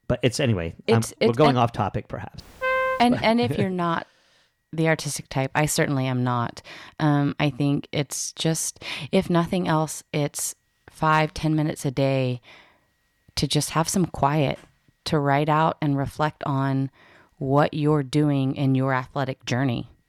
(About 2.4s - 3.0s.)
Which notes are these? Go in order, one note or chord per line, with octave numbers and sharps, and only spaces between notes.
C5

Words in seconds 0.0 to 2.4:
But it's anyway. It's, it's we're going and, off topic, perhaps.